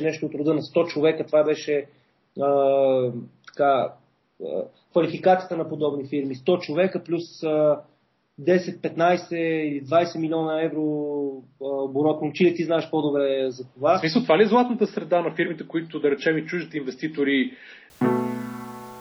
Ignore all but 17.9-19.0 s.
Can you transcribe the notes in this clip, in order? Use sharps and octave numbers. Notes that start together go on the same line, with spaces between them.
B2 A3